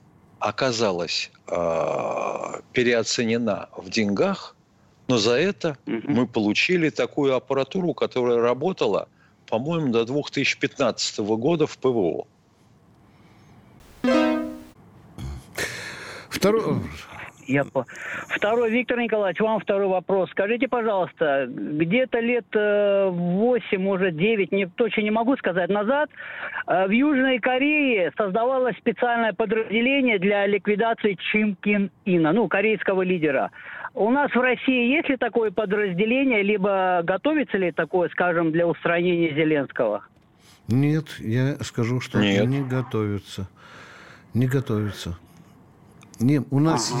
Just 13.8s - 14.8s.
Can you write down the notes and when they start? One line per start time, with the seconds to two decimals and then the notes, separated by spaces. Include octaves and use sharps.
14.04 B3
14.07 C5
14.11 E5
14.14 D#4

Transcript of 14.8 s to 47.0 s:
Второй, я по... Второй, Виктор Николаевич, вам второй вопрос. Скажите, пожалуйста, где-то лет 8, э, может 9, не, точно не могу сказать, назад э, в Южной Корее создавалось специальное подразделение для ликвидации Чим Кин Ина, ну, корейского лидера. У нас в России есть ли такое подразделение, либо готовится ли такое, скажем, для устранения Зеленского? Нет, я скажу, что Нет. не готовится. Не готовится. Не, у нас ага.